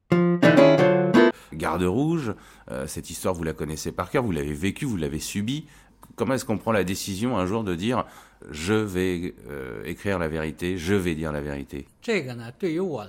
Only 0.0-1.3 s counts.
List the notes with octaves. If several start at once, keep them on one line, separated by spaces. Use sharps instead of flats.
F3
D3 E3 A3 D4 D#4
D#3 C#4 D4 E4 F4 G#4
D3 F#3 F4 C5
A3 B3 E4 F4 A#4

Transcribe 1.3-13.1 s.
garde rouge. cette histoire, vous la connaissez par cœur. Vous l'avez vécue, vous l'avez subie. Comment est-ce qu'on prend la décision un jour de dire je vais écrire la vérité, je vais dire la vérité?